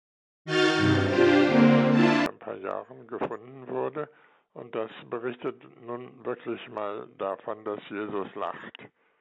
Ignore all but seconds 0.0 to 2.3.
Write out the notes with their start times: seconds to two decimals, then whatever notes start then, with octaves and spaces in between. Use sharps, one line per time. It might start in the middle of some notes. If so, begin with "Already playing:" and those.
0.45 D#3 D#4 F#4 F6 G6 A6
0.77 G2 C3
1.08 D4 F4 G4 C5
1.44 D3 A#3 C4
1.90 D4 E4 F4 A5